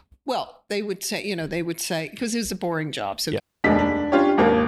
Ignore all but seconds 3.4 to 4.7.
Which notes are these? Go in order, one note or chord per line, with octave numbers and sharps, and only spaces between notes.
F1 D#2 G#3 D4 B6
D4
C#4 D4 F4 G4 C#5
G#1 D#2 A#3